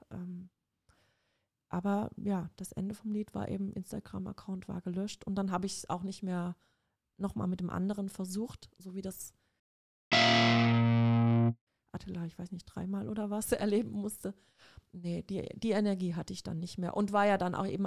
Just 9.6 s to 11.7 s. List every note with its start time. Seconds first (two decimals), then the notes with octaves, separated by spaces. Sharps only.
10.13 A#2 E5 F5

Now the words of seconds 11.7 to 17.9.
Attila, ich weiß nicht, dreimal oder was erleben musste. Nee, die, die Energie hatte ich dann nicht mehr und war ja dann auch eben